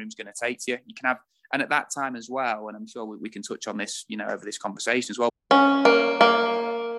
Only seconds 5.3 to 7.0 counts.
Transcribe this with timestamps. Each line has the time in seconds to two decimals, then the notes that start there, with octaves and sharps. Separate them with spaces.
5.51 C#4
5.85 A#3
6.21 A#3